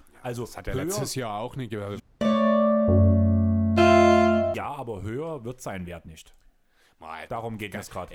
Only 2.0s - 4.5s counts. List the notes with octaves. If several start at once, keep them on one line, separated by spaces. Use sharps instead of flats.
A3 C#5 D5
F#2
F4 D#5 E5 G5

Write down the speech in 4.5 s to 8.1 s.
Ja, aber höher wird sein Wert nicht. Mal, Darum geht es gerade.